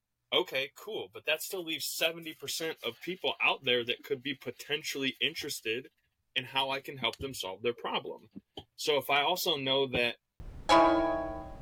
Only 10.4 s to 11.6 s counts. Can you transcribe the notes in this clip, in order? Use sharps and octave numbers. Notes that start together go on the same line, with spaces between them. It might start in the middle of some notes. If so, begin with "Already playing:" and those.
D#3 E4 C#5 G#5